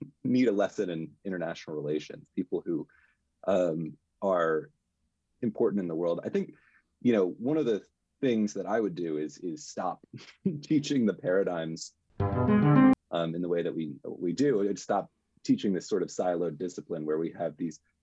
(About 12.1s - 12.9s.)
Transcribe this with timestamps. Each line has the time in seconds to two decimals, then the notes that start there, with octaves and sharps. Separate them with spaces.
12.20 G2
12.32 B2
12.48 G#3
12.62 D3
12.76 C4